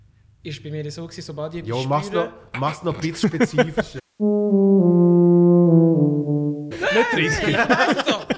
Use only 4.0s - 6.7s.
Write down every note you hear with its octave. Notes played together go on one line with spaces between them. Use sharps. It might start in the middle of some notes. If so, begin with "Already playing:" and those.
G#3
G3
F3
E3
D3
D3